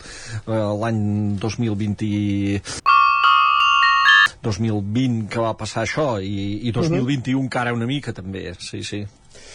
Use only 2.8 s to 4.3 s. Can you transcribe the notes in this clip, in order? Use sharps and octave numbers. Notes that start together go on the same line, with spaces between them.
C#6 D6 F6
C#6 D#6 F6 F#7
F7
A#6
G#6 A6 G7